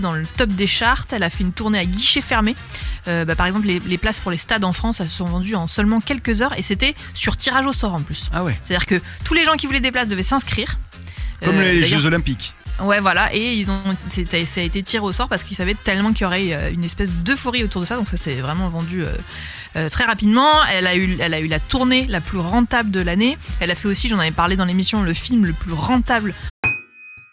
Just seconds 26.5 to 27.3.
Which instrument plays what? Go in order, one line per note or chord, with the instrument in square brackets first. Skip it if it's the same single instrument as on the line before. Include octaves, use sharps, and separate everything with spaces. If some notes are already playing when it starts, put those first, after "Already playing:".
[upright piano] D#7